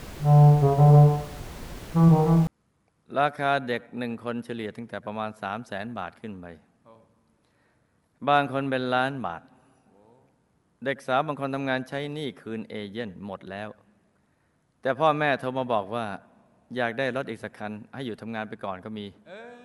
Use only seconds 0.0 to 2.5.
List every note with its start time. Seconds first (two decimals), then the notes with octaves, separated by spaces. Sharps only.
0.18 D3
0.61 C#3
0.77 D3
0.92 D3
1.95 E3
2.10 D#3
2.25 E3